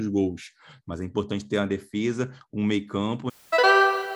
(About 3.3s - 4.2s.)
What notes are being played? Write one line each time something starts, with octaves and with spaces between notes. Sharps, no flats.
E5
B4
G4